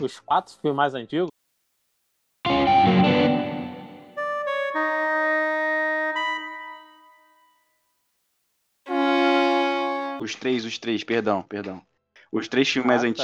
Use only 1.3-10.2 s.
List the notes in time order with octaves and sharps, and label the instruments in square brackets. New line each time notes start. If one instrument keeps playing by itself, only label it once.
[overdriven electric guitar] C#4 F4
G2 G5
F#3 A#3
B3 D4
[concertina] D5
C#5
D#4
B5
[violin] C#4 [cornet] F4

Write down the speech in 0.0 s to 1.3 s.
Os quatro filmes mais antigos?